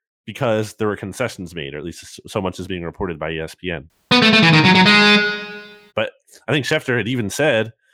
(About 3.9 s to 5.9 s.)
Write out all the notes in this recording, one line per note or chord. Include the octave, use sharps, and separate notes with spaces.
B3
A3
A3
E3
D#3
F#3
F#3
G#3